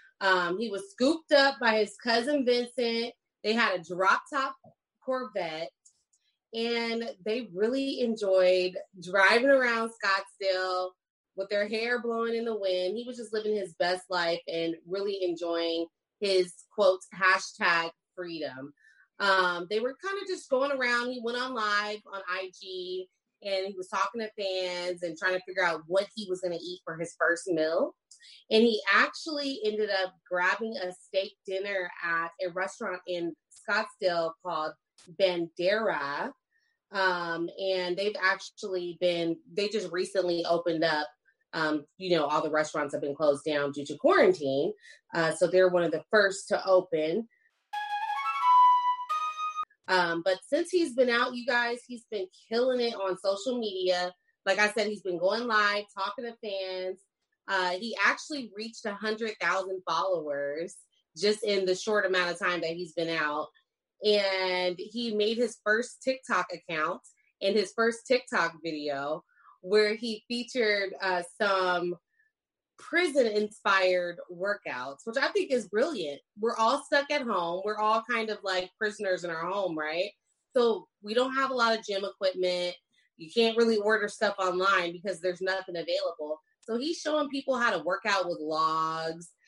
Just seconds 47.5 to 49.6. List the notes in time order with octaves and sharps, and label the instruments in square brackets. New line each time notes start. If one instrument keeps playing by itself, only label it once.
[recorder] G#5
G#5
A5
G#5
C#6
E6
C#6
B5
D#6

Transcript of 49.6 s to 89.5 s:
Um, but since he's been out, you guys, he's been killing it on social media. Like I said, he's been going live, talking to fans. Uh, he actually reached a hundred thousand followers just in the short amount of time that he's been out. And he made his first TikTok account and his first TikTok video where he featured uh, some prison inspired workouts, which I think is brilliant. We're all stuck at home. We're all kind of like prisoners in our home, right? So we don't have a lot of gym equipment. You can't really order stuff online because there's nothing available. So he's showing people how to work out with logs,